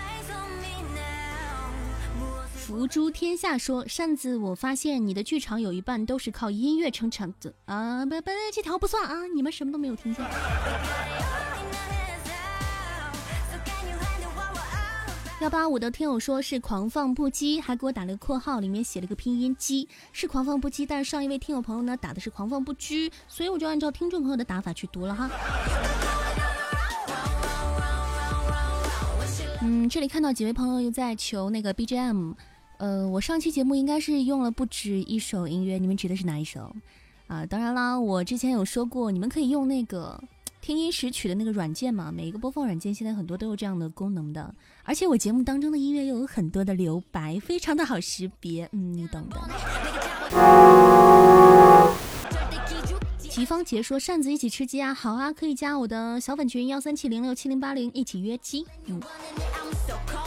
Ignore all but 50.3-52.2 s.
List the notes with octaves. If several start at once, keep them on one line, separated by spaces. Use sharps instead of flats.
E3 F#3 A#3 F4 F#4 G#4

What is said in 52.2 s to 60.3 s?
齐方杰说扇子一起吃鸡啊，好啊，可以加我的小粉群幺三七零六七零八零一起约鸡，嗯。